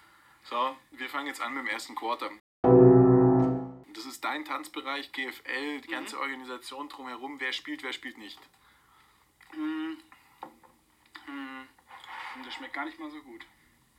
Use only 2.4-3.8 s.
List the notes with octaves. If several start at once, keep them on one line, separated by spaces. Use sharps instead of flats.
B1 C3 F#3 B4